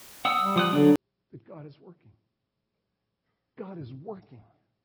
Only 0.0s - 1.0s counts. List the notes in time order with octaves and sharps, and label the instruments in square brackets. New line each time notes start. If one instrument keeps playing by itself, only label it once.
[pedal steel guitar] F#5 D#6 E6
[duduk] G3
[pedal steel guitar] F3 D#6 F#6
[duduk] D3 [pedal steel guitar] F#3 D4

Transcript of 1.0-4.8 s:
that God is working. God is working